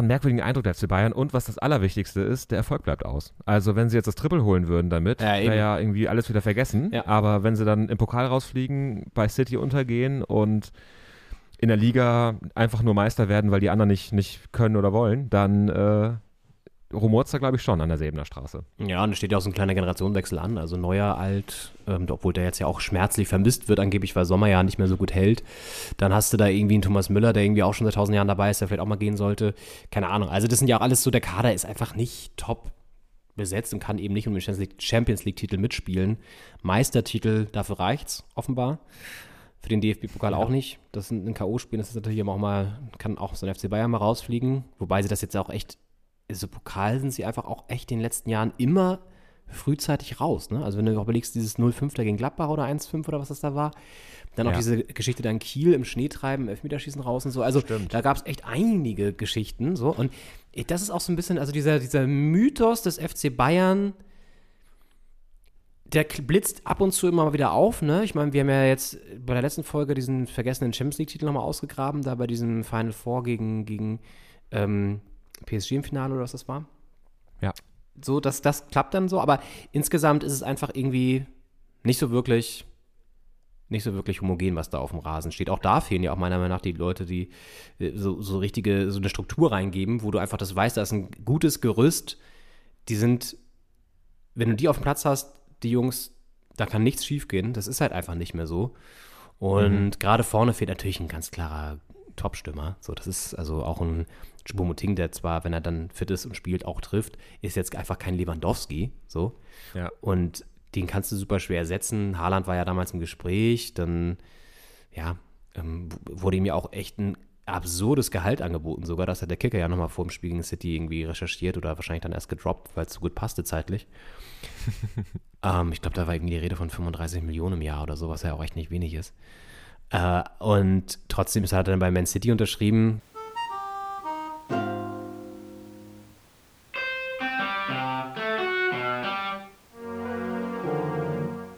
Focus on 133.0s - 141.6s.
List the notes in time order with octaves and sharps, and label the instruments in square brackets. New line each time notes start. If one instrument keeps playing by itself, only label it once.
[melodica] A4
A#5
G4
D#4
[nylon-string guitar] G#2 C4 F4 G4 A4 F5
[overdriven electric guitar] C5
C4
G3
C3
A3
F#4
B2
G3
[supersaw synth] F#2 A#3
[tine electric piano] B4
D3 D#3 F3